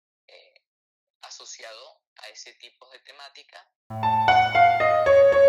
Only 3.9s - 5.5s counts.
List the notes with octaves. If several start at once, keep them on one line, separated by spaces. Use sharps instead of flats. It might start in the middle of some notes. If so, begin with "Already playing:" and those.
Already playing: A2
A5
F#5
F5
D#5
C#5
C#5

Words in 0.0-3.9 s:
eh, asociado a ese tipo de temática